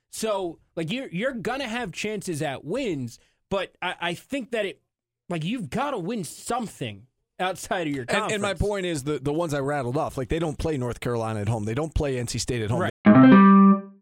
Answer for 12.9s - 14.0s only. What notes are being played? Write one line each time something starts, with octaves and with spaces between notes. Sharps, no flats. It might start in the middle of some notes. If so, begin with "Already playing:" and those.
G#2
C3
C4
G3